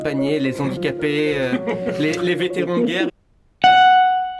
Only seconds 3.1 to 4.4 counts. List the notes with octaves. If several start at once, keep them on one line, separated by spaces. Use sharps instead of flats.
F#5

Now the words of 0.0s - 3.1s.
panier les handicapés, euh, les, les vétérans de guerre